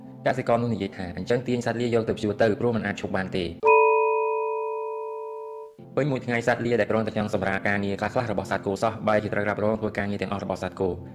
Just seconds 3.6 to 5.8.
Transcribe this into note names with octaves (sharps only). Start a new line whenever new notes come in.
A4 D5 A#5 B5 D#7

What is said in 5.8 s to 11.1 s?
ពេញមួយថ្ងៃសត្វលាដែលគ្រាន់តែចង់សម្រាលការងារខ្លះៗរបស់សត្វគោសោះបែរជាត្រូវរ៉ាប់រងធ្វើការងារទាំងអស់របស់សត្វគោ